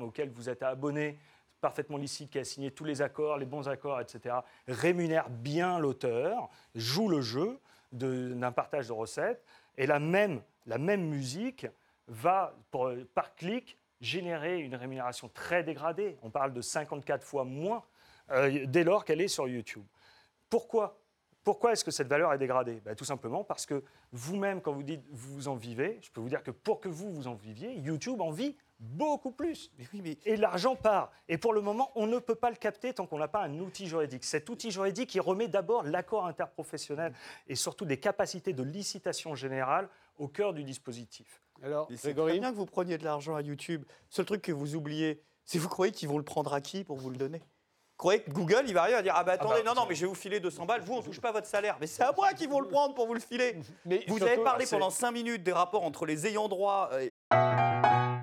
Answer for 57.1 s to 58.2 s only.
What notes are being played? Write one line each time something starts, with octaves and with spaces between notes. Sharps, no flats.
B2 E5 F#5
B2
F5 G5
B2
F#5 G#5
B2